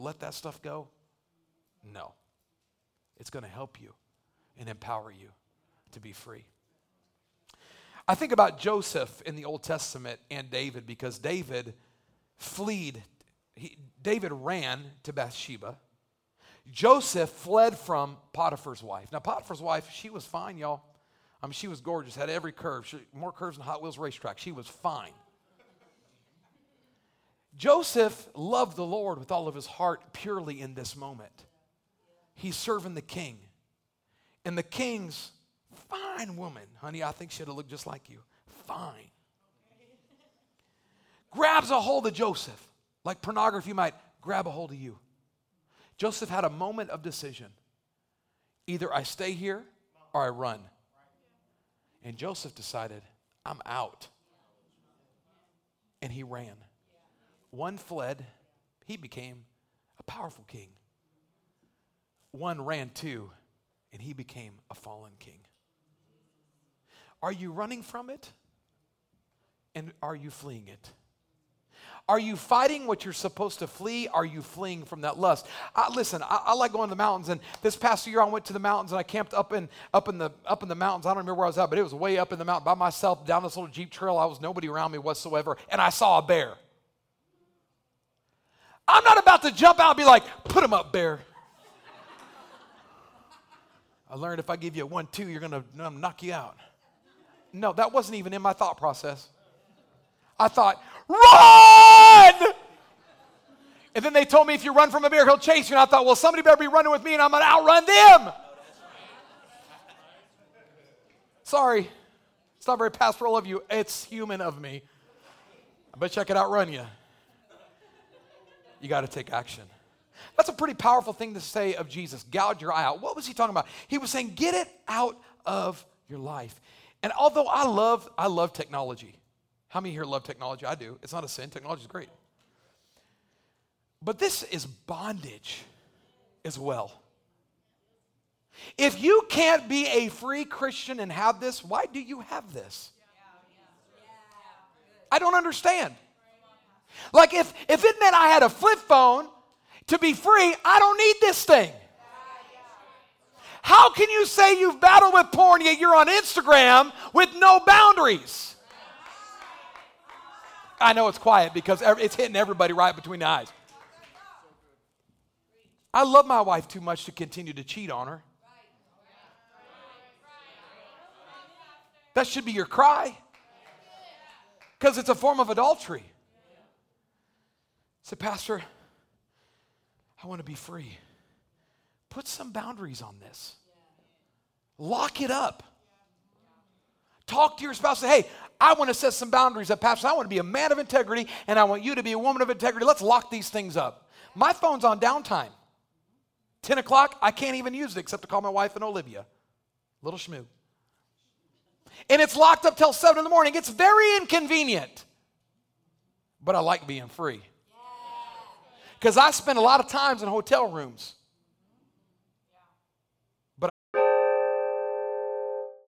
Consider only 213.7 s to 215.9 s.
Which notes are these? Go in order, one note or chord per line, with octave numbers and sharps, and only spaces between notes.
G#4 C5 D5 G5 A5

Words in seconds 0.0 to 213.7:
let that stuff go? No. It's going to help you and empower you to be free. I think about Joseph in the Old Testament and David because David fled. David ran to Bathsheba. Joseph fled from Potiphar's wife. Now, Potiphar's wife, she was fine, y'all. I mean, she was gorgeous, had every curve, she, more curves than Hot Wheels racetrack. She was fine. Joseph loved the Lord with all of his heart purely in this moment. He's serving the king. And the king's fine woman, honey, I think she'd have looked just like you. Fine. Grabs a hold of Joseph, like pornography might grab a hold of you. Joseph had a moment of decision. Either I stay here or I run. And Joseph decided, I'm out. And he ran. One fled, he became a powerful king. One ran too, and he became a fallen king. Are you running from it? And are you fleeing it? Are you fighting what you're supposed to flee? Are you fleeing from that lust? I, listen, I, I, like going to the mountains, and this past year I went to the mountains and I camped up in up in the up in the mountains. I don't remember where I was at, but it was way up in the mountain by myself down this little jeep trail. I was nobody around me whatsoever, and I saw a bear. I'm not about to jump out and be like, "Put him up, bear." I learned if I give you a one two, you're gonna knock you out. No, that wasn't even in my thought process. I thought, run! And then they told me if you run from a bear, he'll chase you. And I thought, well, somebody better be running with me and I'm going to outrun them. Sorry. It's not very pastoral of you. It's human of me. I bet you I could outrun you. You got to take action. That's a pretty powerful thing to say of Jesus. Gouge your eye out. What was he talking about? He was saying, get it out of your life. And although I love, I love technology. How many here love technology? I do. It's not a sin. Technology is great. But this is bondage as well. If you can't be a free Christian and have this, why do you have this? I don't understand. Like if, if it meant I had a flip phone to be free, I don't need this thing. How can you say you've battled with porn yet you're on Instagram with no boundaries? I know it's quiet because it's hitting everybody right between the eyes. I love my wife too much to continue to cheat on her. That should be your cry because it's a form of adultery. Say, Pastor, I want to be free. Put some boundaries on this, lock it up. Talk to your spouse. Say, hey, I want to set some boundaries up, Pastor. I want to be a man of integrity, and I want you to be a woman of integrity. Let's lock these things up. My phone's on downtime. 10 o'clock, I can't even use it except to call my wife and Olivia. Little schmoo. And it's locked up till 7 in the morning. It's very inconvenient. But I like being free. Because I spend a lot of times in hotel rooms. But